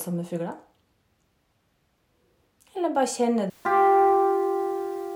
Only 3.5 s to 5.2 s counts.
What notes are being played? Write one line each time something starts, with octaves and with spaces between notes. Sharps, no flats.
F4 G4